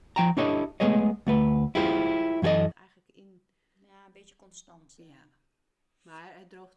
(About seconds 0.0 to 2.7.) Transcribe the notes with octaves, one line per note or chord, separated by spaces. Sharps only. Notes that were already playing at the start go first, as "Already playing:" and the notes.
F3 G5 A#5
D4 E4 G4 A4 C#5 D#5
G#3 A3 B3 G#4 C#5 D#5
D2 A3 B4
E4 F4 G4 G#4 C5
F#2 E3 G#4 A4 D#5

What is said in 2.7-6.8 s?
eigenlijk in ja, een beetje constant. Ja. Maar het droogt